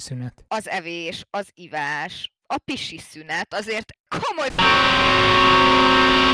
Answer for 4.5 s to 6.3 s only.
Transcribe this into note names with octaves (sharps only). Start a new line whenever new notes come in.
F#3 C4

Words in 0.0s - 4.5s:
szünet. Az evés, az ivás, a pisi szünet azért komoly